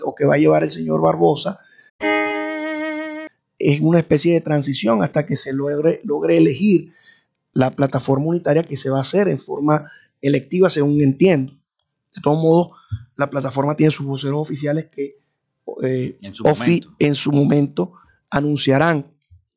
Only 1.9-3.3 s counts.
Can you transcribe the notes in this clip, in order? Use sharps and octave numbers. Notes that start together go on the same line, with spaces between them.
D#4 G#4
D#4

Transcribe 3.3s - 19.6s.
es una especie de transición hasta que se logre, logre elegir la plataforma unitaria que se va a hacer en forma electiva, según entiendo. De todos modos, la plataforma tiene sus voceros oficiales que eh, en, su en, su momento anunciarán